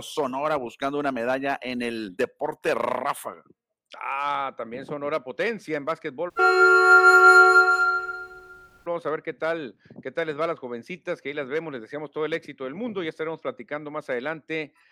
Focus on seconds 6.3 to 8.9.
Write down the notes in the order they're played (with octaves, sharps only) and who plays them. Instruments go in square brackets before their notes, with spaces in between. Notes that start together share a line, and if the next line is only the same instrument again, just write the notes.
[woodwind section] F#4 A4 F6